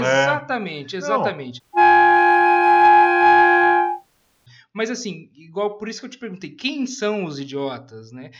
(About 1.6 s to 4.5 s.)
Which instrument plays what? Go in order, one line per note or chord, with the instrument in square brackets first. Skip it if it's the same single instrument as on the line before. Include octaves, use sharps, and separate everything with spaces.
[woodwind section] F4 G5 G#5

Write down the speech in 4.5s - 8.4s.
Não. Mas assim, igual por isso que eu te perguntei, quem são os idiotas, né?